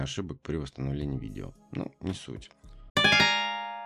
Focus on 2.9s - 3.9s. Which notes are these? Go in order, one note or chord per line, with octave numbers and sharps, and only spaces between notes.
D5
G#5
F5
A#5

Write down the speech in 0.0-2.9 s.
ошибок при восстановлении видео. Ну, не суть.